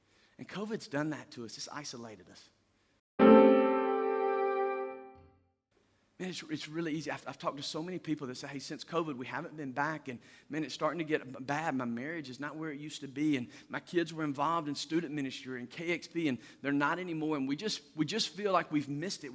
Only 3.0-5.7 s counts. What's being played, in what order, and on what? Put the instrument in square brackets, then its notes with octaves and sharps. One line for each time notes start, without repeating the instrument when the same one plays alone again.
[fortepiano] G3 A3 C#4 [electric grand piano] C4 A4 [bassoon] G4